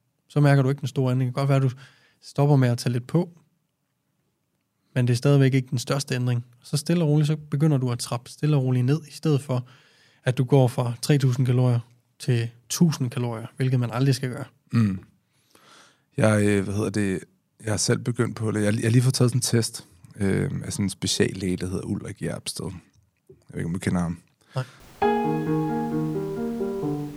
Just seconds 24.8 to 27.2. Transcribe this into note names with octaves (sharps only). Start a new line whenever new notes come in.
A#3 G#4 G#5
D#3
D#3
A#3
D#3
G3
A#3
G3
D3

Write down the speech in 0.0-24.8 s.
så mærker du ikke den store ændring. Det kan godt være, at du stopper med at tage lidt på, men det er stadigvæk ikke den største ændring. Så stille og roligt, så begynder du at trappe stille og roligt ned, i stedet for, at du går fra 3.000 kalorier til 1.000 kalorier, hvilket man aldrig skal gøre. Mm. Jeg, øh, hvad hedder det, jeg har selv begyndt på det. Jeg, jeg har lige fået taget sådan en test øh, af sådan en speciallæge, der hedder Ulrik Jerpsted. Jeg ved ikke, om du kender ham. Nej.